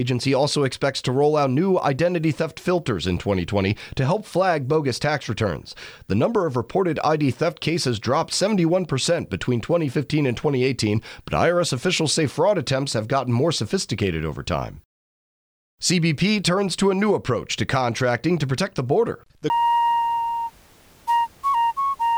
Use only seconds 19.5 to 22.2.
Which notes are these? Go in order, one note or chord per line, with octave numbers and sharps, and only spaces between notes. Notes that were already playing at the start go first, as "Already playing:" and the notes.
Already playing: A#5
A#5
C#6
A#5
C#6
A#5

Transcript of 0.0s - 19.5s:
agency also expects to roll out new identity theft filters in 2020 to help flag bogus tax returns. The number of reported ID theft cases dropped 71% between 2015 and 2018, but IRS officials say fraud attempts have gotten more sophisticated over time. CBP turns to a new approach to contracting to protect the border. The